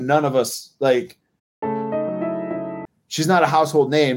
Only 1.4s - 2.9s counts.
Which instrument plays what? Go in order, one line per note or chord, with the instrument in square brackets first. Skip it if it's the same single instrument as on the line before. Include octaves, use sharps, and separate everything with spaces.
[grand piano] C#3 A3 A4
D#4 D#5
F#3 A3
E4 E5
C#3 E4 E5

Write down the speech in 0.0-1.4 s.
And none of us like,